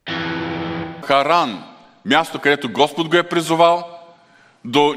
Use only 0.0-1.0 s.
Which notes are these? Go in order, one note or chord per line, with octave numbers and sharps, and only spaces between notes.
F2 E3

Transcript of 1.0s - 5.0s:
Харан, място, където Господ го е призовал, до